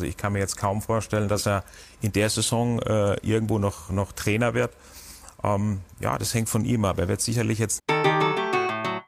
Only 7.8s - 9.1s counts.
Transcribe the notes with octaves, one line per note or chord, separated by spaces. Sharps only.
D#3 A4
D#3 G4
F#3 A4
A3 G4
A2 F#4
A2
F#3